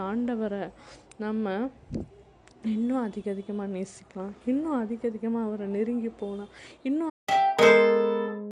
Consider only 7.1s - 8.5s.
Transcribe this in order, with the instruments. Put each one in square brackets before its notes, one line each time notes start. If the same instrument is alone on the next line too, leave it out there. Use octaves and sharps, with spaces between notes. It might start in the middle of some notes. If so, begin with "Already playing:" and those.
[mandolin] G4 [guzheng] E5
[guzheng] G#3 C5 [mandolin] B3 A4 [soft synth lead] A#4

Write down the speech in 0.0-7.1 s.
ஆண்டவரை நம்ம இன்னும் அதிக அதிகமாக நேசிக்கலாம். இன்னும் அதிக அதிகமாக அவரை நெருங்கி போகலாம். இன்னும்